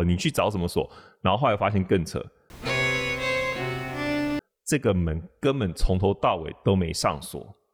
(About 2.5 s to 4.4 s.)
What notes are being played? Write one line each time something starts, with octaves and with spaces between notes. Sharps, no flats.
C3 B4 C#5
C5 C#5
C3 F#4
D4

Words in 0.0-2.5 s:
你去找什么锁？然后后来发现更扯，